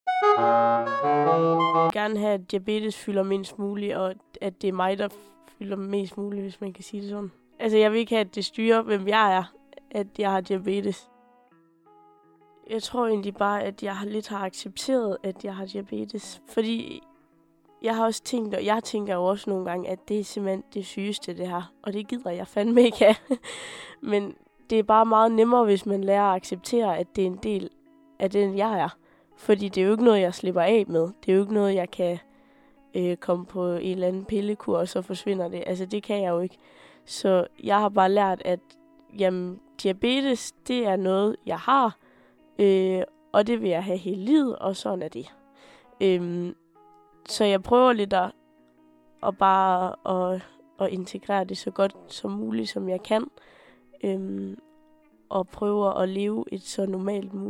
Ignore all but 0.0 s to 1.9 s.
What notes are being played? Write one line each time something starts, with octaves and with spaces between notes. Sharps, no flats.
F#5
G#4
A#2
C#5
D3
E3
C6
E3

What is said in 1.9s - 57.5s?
gerne have, at diabetes fylder mindst muligt, og at det er mig, der spilder mest muligt, hvis man kan sige det sådan. Altså, jeg vil ikke have, at det styrer, hvem jeg er, at jeg har diabetes. Jeg tror egentlig bare, at jeg lidt har accepteret, at jeg har diabetes. Fordi jeg har også tænkt, og jeg tænker jo også nogle gange, at det er simpelthen det sygeste, det her. Og det gider jeg fandme ikke have. Men det er bare meget nemmere, hvis man lærer at acceptere, at det er en del af den, jeg er. Fordi det er jo ikke noget, jeg slipper af med. Det er jo ikke noget, jeg kan øh, komme på en eller anden pillekur, og så forsvinder det. Altså, det kan jeg jo ikke. Så jeg har bare lært, at jamen, diabetes, det er noget, jeg har, øh, og det vil jeg have hele livet, og sådan er det. Øhm, så jeg prøver lidt at, at bare at, at integrere det så godt som muligt, som jeg kan. Øhm, og prøver at leve et så normalt